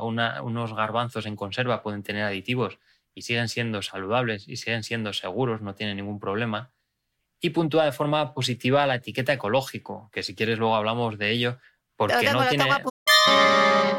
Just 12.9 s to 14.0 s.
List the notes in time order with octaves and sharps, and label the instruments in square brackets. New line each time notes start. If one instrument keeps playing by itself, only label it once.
[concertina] D#5 D6 [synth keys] C6 A6 A#6
[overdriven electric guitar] G3 G#3 [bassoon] C#4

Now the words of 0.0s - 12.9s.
unos garbanzos en conserva pueden tener aditivos y siguen siendo saludables y siguen siendo seguros, no tienen ningún problema. Y puntúa de forma positiva la etiqueta ecológico, que si quieres luego hablamos de ello, porque no tiene